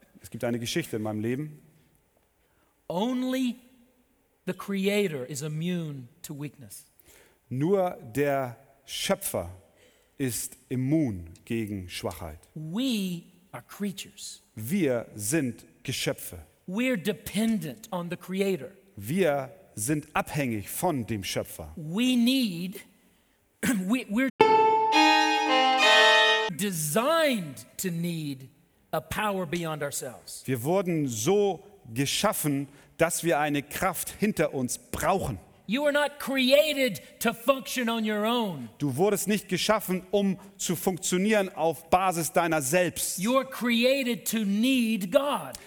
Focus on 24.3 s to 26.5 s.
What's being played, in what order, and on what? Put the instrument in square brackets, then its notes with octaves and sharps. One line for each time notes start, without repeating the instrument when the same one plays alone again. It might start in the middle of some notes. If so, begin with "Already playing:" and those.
[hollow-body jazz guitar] A4
[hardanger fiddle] D#4 G#5
C4
A3 D#5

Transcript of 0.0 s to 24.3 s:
Es gibt eine Geschichte in meinem Leben. Only the Creator is immune to weakness. Nur der Schöpfer ist immun gegen Schwachheit. We are creatures. Wir sind Geschöpfe. We're dependent on the Creator. Wir sind abhängig von dem Schöpfer. We need, we, we're